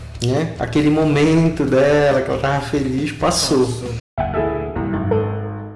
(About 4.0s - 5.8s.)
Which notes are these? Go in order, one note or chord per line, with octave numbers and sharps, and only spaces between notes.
F#1 D#2 D#3 E5 F#5
D2 A#2 E3 E4 G#4 A4 E5
D#1 C2
G#1 F#2
G#3 A4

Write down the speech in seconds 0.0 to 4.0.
né? Aquele momento dela que ela estava feliz passou.